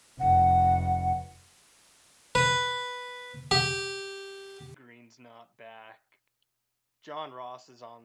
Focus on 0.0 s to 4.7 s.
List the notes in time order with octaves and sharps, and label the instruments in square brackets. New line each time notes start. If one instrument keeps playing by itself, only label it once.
[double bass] F1 [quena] F#5
[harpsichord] B4
G4